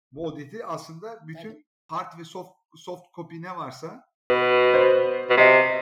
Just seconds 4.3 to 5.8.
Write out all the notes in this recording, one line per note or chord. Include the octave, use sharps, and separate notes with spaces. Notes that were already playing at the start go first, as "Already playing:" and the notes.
Already playing: B2 B4
C5
B2
C3 D#5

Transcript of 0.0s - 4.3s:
bu auditi aslında bütün hard ve soft soft copy ne varsa